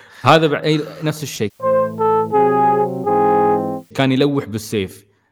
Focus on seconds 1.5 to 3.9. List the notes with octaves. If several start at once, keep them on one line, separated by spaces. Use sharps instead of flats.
A2 E3 A3 C5
A4
C3 F#3 C4 G#4
G#2 E3 G#3 C4 G#4